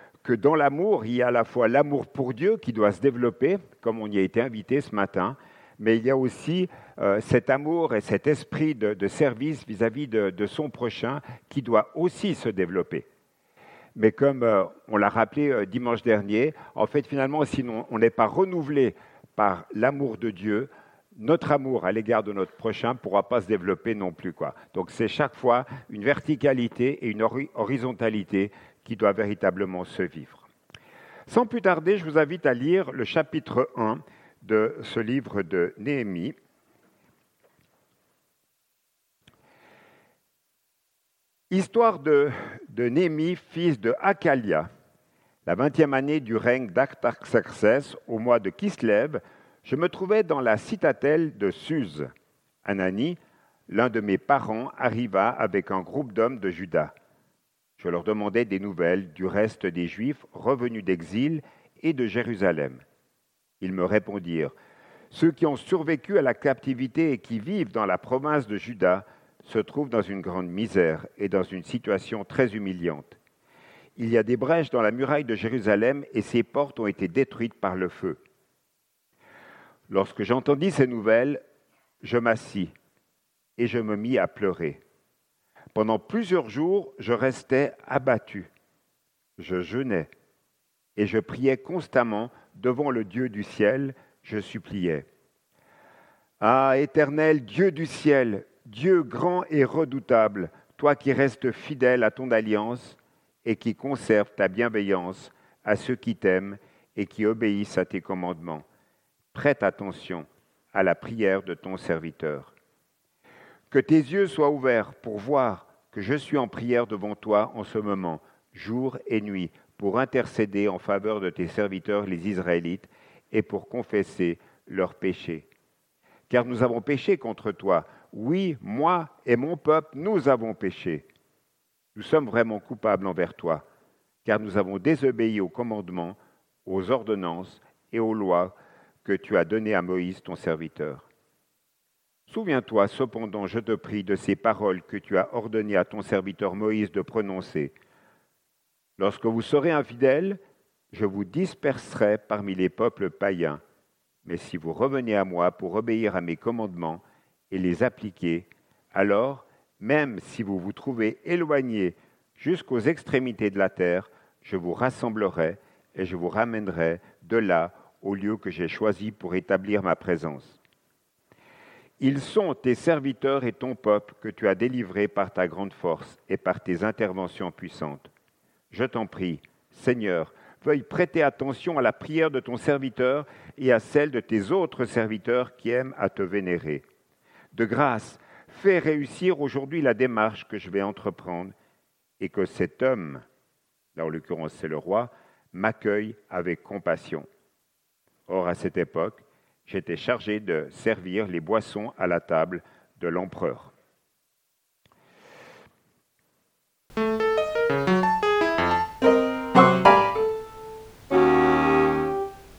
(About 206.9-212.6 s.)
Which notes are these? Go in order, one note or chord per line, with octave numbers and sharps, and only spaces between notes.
A3
A4
D#5
A#4
C#3
F#3
A5
G#4
E4
F2
A5
C4 A#4 D#5
C3 F#3 C5 F#5 C#6 E6
G4 D5 F5 G#5 A#5 B5
A4
D#2 C#4 F#4
G4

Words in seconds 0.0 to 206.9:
que dans l'amour, il y a à la fois l'amour pour Dieu qui doit se développer, comme on y a été invité ce matin, mais il y a aussi euh, cet amour et cet esprit de, service vis-à-vis de, son prochain qui doit aussi se développer. Mais comme euh, on l'a rappelé euh, dimanche dernier, en fait, finalement, si on n'est pas renouvelé par l'amour de Dieu, notre amour à l'égard de notre prochain ne pourra pas se développer non plus. Quoi. Donc c'est chaque fois une verticalité et une horizontalité qui doit véritablement se vivre. Sans plus tarder, je vous invite à lire le chapitre 1 de ce livre de Néhémie. Histoire de, Néhémie, fils de Akalia, la vingtième année du règne d'Artaxerxès, au mois de Kislev, je me trouvais dans la citadelle de Suse. Anani, l'un de mes parents, arriva avec un groupe d'hommes de Juda. Je leur demandais des nouvelles du reste des Juifs revenus d'exil et de Jérusalem. Ils me répondirent Ceux qui ont survécu à la captivité et qui vivent dans la province de Juda se trouvent dans une grande misère et dans une situation très humiliante. Il y a des brèches dans la muraille de Jérusalem et ses portes ont été détruites par le feu. Lorsque j'entendis ces nouvelles, je m'assis et je me mis à pleurer. Pendant plusieurs jours, je restais abattu. Je jeûnais et je priais constamment devant le Dieu du ciel, je suppliais. Ah, éternel Dieu du ciel, Dieu grand et redoutable, toi qui restes fidèle à ton alliance et qui conserves ta bienveillance à ceux qui t'aiment et qui obéissent à tes commandements prête attention à la prière de ton serviteur. Que tes yeux soient ouverts pour voir que je suis en prière devant toi en ce moment, jour et nuit, pour intercéder en faveur de tes serviteurs les Israélites et pour confesser leurs péchés. Car nous avons péché contre toi. Oui, moi et mon peuple, nous avons péché. Nous sommes vraiment coupables envers toi, car nous avons désobéi aux commandements, aux ordonnances et aux lois que tu as donné à Moïse ton serviteur. Souviens-toi cependant, je te prie, de ces paroles que tu as ordonné à ton serviteur Moïse de prononcer. Lorsque vous serez infidèles, je vous disperserai parmi les peuples païens. Mais si vous revenez à moi pour obéir à mes commandements et les appliquer, alors, même si vous vous trouvez éloignés jusqu'aux extrémités de la terre, je vous rassemblerai et je vous ramènerai de là au lieu que j'ai choisi pour établir ma présence. Ils sont tes serviteurs et ton peuple que tu as délivrés par ta grande force et par tes interventions puissantes. Je t'en prie, Seigneur, veuille prêter attention à la prière de ton serviteur et à celle de tes autres serviteurs qui aiment à te vénérer. De grâce, fais réussir aujourd'hui la démarche que je vais entreprendre et que cet homme, là en l'occurrence c'est le roi, m'accueille avec compassion. Or, à cette époque, j'étais chargé de servir les boissons à la table de l'empereur.